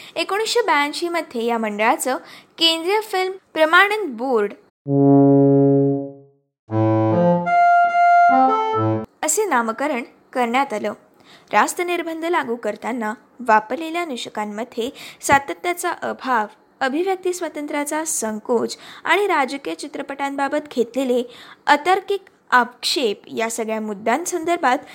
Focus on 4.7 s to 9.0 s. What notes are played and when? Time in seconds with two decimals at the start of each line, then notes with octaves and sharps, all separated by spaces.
4.88 C#3
6.70 A2
7.11 F3
7.46 F5
7.88 F5
8.31 C4
8.48 A4
8.75 A2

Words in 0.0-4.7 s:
एकोणीसशे ब्याऐंशीमध्ये या मंडळाचं केंद्रीय फिल्म प्रमाणन बोर्ड